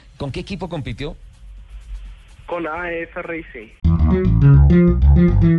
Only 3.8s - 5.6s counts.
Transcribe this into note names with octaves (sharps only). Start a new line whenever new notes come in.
E2
D#2
F#3
A1
C#3
C#2
F3
B1
C#2
F3
G1
E3